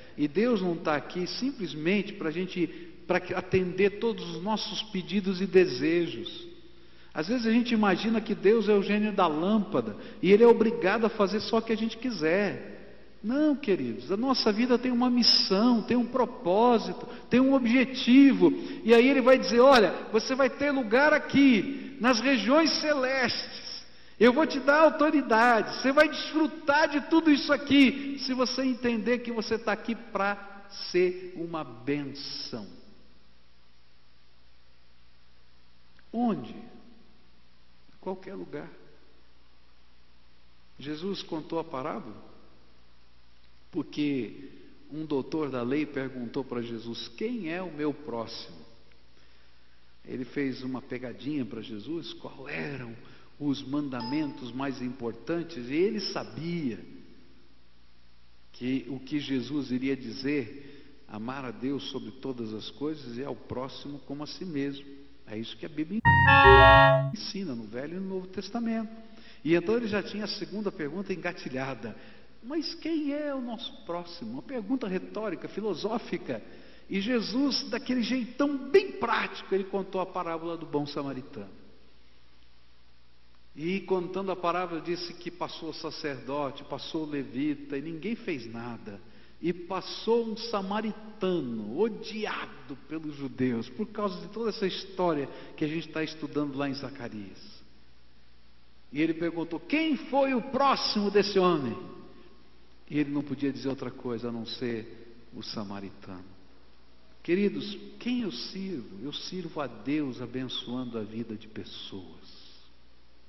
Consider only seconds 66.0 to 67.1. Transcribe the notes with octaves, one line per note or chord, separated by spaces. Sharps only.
F#2 C3 E3 A#5
C#4 A5
B1 A2 G4 A#5
E5
C#3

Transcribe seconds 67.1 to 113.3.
ensina no Velho e no Novo Testamento. E então ele já tinha a segunda pergunta engatilhada: mas quem é o nosso próximo? Uma pergunta retórica, filosófica. E Jesus, daquele jeitão bem prático, ele contou a parábola do bom samaritano. E contando a parábola, disse que passou sacerdote, passou levita, e ninguém fez nada. E passou um samaritano, odiado pelos judeus, por causa de toda essa história que a gente está estudando lá em Zacarias. E ele perguntou: Quem foi o próximo desse homem? E ele não podia dizer outra coisa a não ser o samaritano. Queridos, quem eu sirvo? Eu sirvo a Deus abençoando a vida de pessoas.